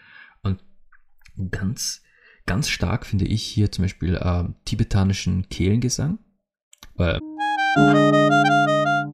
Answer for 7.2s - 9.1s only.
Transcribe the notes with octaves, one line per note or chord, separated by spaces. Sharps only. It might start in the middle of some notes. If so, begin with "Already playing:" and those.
Already playing: D#4
G#5
G5
D3 G#3 D4 F5
D#5
D#5
F5
G5
F5
D#5
F5